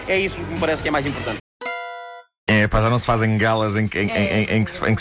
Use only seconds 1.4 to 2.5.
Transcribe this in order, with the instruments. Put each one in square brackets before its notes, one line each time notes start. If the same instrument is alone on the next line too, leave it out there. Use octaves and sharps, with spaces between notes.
[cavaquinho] B4 F5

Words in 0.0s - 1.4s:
É isso que me parece que é mais importante.